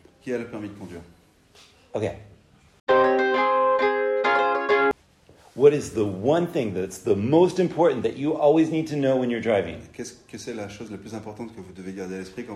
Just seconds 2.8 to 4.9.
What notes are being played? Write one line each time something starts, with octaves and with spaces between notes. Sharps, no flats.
C4 D#4 G4 C5
C#5
C5
C4 F4 G#4
C4 F4 G#4
C#4 F4 G#4 A#4
C#5
C5
C#5
C#4 F4 G#4 C#5